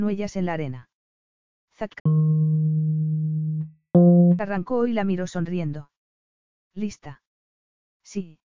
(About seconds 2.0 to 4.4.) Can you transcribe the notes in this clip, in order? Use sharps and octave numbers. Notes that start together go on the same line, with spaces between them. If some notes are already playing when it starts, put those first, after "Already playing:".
D#3
F3